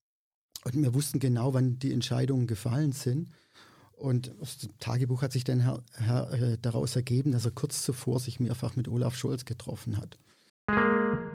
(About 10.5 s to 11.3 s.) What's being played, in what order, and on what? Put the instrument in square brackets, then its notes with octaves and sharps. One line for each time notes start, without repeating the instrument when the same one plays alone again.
[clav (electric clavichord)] G#3
G#4
A#3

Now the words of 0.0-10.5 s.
und wir wussten genau, wann die Entscheidungen gefallen sind. Und das Tagebuch hat sich dann her, her, äh, daraus ergeben, dass er kurz zuvor sich mehrfach mit Olaf Scholz getroffen hat.